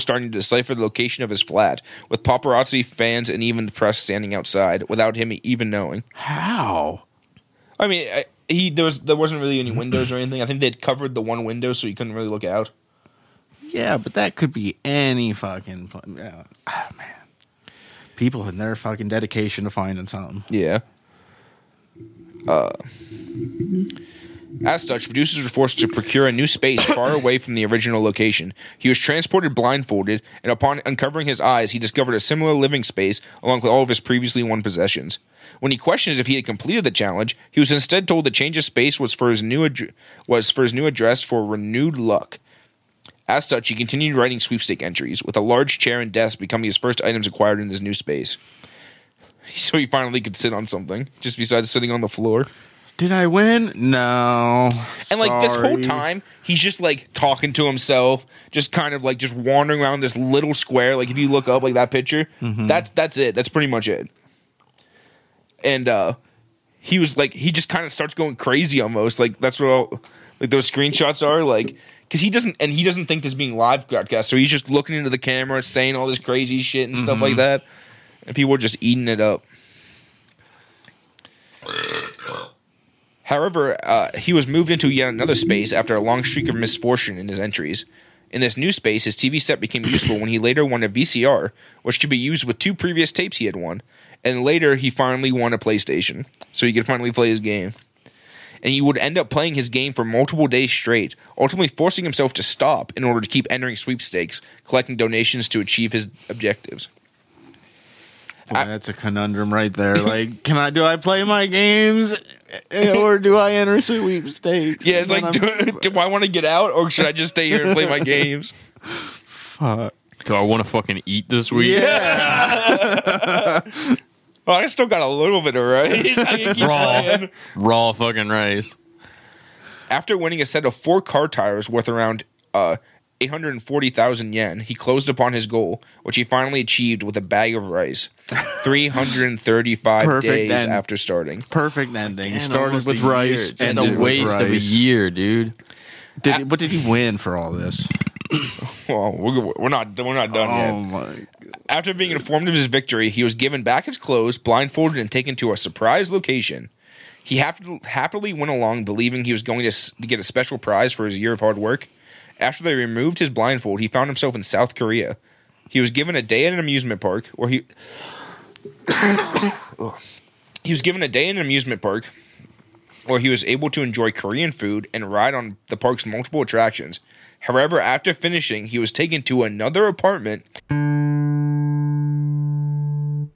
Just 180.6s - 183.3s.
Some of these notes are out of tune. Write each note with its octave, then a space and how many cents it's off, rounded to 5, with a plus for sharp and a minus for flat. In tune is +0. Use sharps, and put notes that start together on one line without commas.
D3 +0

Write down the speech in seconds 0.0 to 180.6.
starting to decipher the location of his flat, with paparazzi, fans, and even the press standing outside without him even knowing. How? I mean, I, he there was there wasn't really any windows or anything. I think they'd covered the one window, so he couldn't really look out. Yeah, but that could be any fucking. Yeah. Ah, man. People and their fucking dedication to finding something. Yeah. Uh, as such, producers were forced to procure a new space far away from the original location. He was transported blindfolded, and upon uncovering his eyes, he discovered a similar living space along with all of his previously won possessions. When he questioned if he had completed the challenge, he was instead told the change of space was for his new ad- was for his new address for renewed luck. As such, he continued writing sweepstake entries, with a large chair and desk becoming his first items acquired in his new space. So he finally could sit on something, just besides sitting on the floor. Did I win? No. And like this whole time, he's just like talking to himself, just kind of like just wandering around this little square. Like if you look up like that picture, that's that's it. That's pretty much it. And uh he was like he just kind of starts going crazy almost. Like that's what all, like those screenshots are like because he doesn't and he doesn't think this being live broadcast, so he's just looking into the camera, saying all this crazy shit and stuff like that, and people are just eating it up. However, uh, he was moved into yet another space after a long streak of misfortune in his entries. In this new space, his TV set became useful when he later won a VCR, which could be used with two previous tapes he had won. And later, he finally won a PlayStation, so he could finally play his game. And he would end up playing his game for multiple days straight, ultimately forcing himself to stop in order to keep entering sweepstakes, collecting donations to achieve his objectives. Boy, I- that's a conundrum right there. Like, can I do I play my games or do I enter sweepstakes? Yeah, it's like, do, do I want to get out or should I just stay here and play my games? fuck. Do I want to fucking eat this week? Yeah. Well, I still got a little bit of rice. I can keep Raw, playing. raw fucking rice. After winning a set of four car tires worth around uh, 840,000 yen, he closed upon his goal, which he finally achieved with a bag of rice. 335 Perfect days end. after starting. Perfect ending. Man, Started with a year. rice. Just ended a waste of a year, dude. Did, what did he win for all this? Well, we're, we're not we're not done Oh yet. my! After being informed of his victory, he was given back his clothes, blindfolded, and taken to a surprise location. He happily, happily went along, believing he was going to, s- to get a special prize for his year of hard work. After they removed his blindfold, he found himself in South Korea. He was given a day at an amusement park where he. he was given a day in an amusement park where he was able to enjoy Korean food and ride on the park's multiple attractions. However, after finishing, he was taken to another apartment.